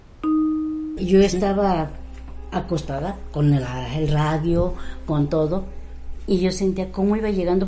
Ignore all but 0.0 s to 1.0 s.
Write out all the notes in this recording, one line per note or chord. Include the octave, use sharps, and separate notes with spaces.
D#4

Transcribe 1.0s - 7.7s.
sí, yo estaba acostada con el, el radio, con todo, y yo sentía cómo iba llegando